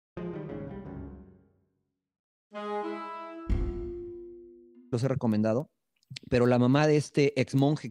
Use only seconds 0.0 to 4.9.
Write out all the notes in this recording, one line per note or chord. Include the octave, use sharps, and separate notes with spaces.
F3 G#3
D#3 G3
G#1 D#2 G#2 C#3
C2 G3
G1 C#2 F#2
G#3
E4
B3 F4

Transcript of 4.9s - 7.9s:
los he recomendado, pero la mamá de este ex monje